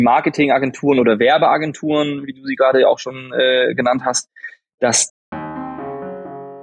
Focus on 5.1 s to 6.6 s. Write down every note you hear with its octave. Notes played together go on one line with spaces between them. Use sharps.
D#2
C4
C#3
F#3
C#3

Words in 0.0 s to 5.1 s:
Marketingagenturen oder Werbeagenturen, wie du sie gerade auch schon äh, genannt hast. Das,